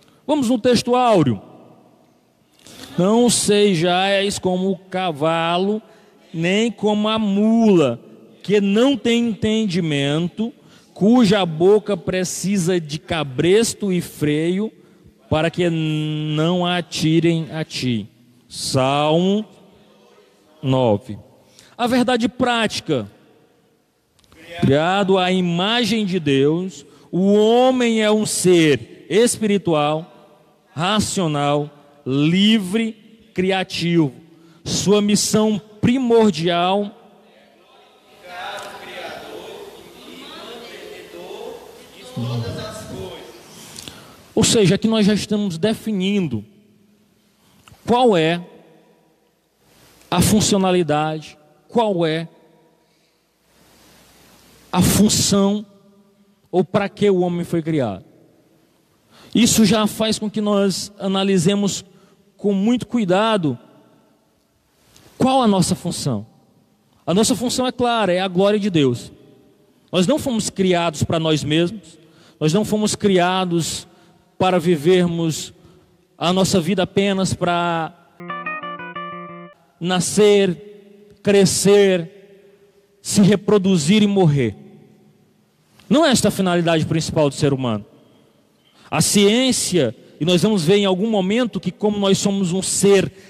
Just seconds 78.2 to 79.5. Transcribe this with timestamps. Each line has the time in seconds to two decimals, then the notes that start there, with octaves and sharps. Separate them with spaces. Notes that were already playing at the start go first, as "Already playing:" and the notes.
Already playing: F3
78.29 B3 D5
78.46 D4 D#5
78.62 F3 D5
78.79 F3 B4
78.95 F3 D5
79.12 F3
79.29 F3